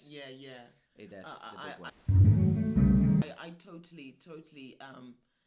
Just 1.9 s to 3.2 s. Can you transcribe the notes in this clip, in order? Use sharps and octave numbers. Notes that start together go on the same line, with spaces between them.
F#2 A2
G#2 D#3 G#3 A3
F#3
A3
B1 C#3 G3 A3
D#3 G3 G#3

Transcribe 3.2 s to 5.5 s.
I, I totally totally um